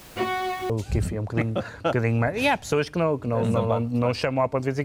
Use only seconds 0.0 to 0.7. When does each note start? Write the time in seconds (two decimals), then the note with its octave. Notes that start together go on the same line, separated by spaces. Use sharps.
0.16 F#4